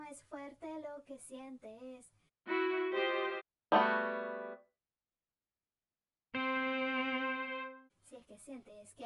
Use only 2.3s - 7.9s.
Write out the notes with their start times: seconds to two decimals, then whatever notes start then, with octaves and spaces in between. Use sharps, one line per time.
2.46 E4 F#4
2.93 F4 G4 C5 D#5
3.72 G3 A3 B3 F#4
6.35 C4 C5